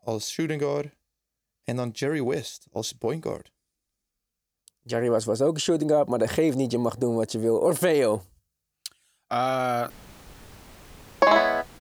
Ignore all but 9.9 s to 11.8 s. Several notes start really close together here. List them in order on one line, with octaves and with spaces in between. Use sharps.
C#5 G#3 E4 B3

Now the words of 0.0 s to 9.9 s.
als shooting guard en dan Jerry West als point guard. Jerry was, was ook een shooting guard, maar dat geeft niet. Je mag doen wat je wil. Orfeo. Eh,